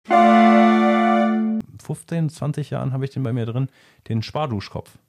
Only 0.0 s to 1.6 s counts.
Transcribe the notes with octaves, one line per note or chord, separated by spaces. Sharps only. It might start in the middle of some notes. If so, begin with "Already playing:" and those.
A3 F4 D5 F5 F#5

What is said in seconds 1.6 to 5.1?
15, 20 Jahren habe ich den bei mir drin, den Sparduschkopf.